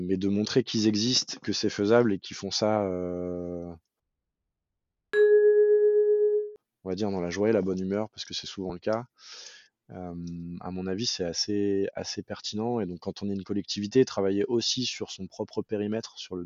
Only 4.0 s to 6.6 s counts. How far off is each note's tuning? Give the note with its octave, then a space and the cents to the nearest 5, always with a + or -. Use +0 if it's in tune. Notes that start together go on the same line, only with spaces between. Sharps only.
G#4 +15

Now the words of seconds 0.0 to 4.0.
mais de montrer qu'ils existent, que c'est faisable et qu'ils font ça, euh,